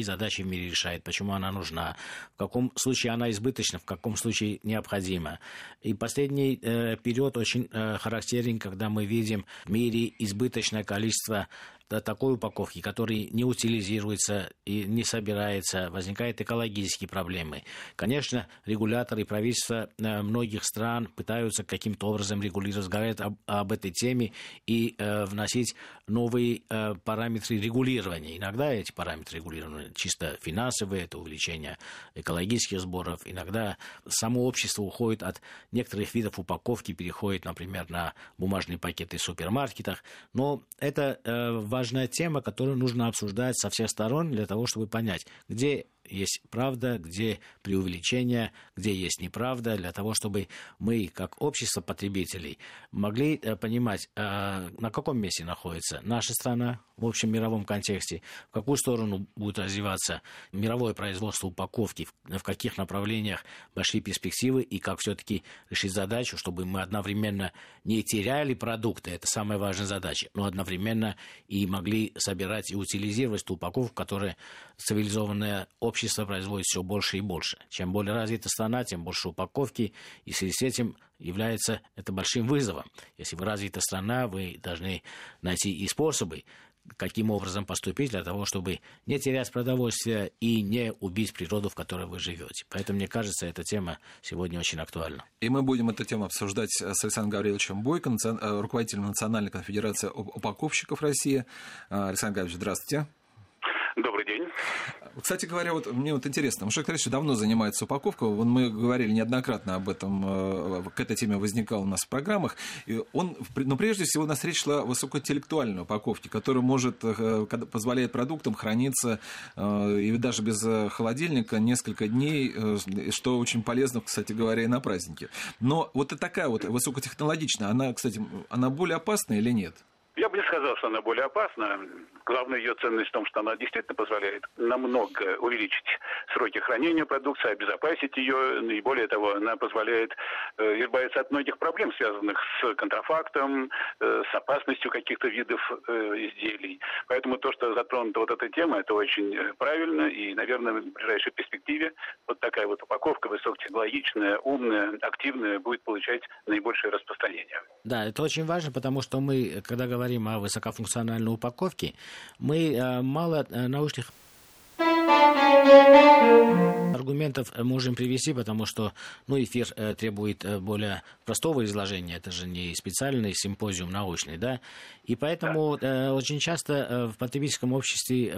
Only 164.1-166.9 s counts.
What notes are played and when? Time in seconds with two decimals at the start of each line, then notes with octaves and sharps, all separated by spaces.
164.80 E4
165.08 D4
165.36 C#4
165.64 C#4
165.93 D4
166.20 A#3
166.49 F3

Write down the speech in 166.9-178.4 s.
аргументов можем привести, потому что ну, эфир э, требует более простого изложения, это же не специальный симпозиум научный, да, и поэтому да. очень часто в потребительском обществе